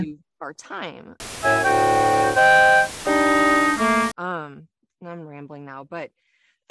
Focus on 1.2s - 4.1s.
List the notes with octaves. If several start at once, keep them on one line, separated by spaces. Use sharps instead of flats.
F#2 A2 E5 G#5
D2 A2 F#4 G5
C5 D#5 G5
G3 D4 D#4
A3 A#3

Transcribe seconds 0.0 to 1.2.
can do part time.